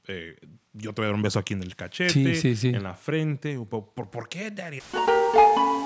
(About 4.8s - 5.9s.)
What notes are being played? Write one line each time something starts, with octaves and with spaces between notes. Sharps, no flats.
F#4 A4 A#5
G4 A#4 G5 A#5
A4 F5 G#5
C#4 B5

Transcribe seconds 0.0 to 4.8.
Eh, yo te voy a dar un beso aquí en el cachete, en la frente. ¿Por, por, qué, Daddy?